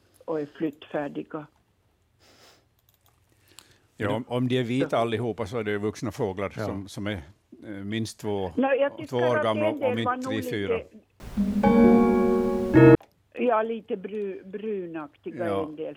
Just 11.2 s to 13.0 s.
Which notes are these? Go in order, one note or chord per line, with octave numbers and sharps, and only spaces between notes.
G3 G#3 B3
A#3 D4 A#4 C#5 G#5
B3 F#4
C3 C4 D#4 E4 A#4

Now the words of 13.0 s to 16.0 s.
Ja, lite bru, brunaktiga ja, en del.